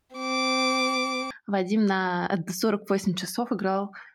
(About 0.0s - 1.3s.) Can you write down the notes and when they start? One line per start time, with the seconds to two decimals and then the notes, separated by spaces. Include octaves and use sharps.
0.16 C4 D6